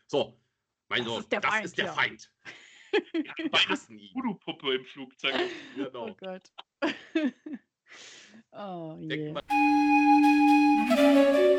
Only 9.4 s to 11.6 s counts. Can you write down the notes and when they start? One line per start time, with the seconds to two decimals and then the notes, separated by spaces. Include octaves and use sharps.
9.50 D4 G#5
10.23 G#5
10.48 G#5
10.76 A3
10.86 B3 E5
10.96 C#4 D5
11.14 C#5
11.33 F#4 D5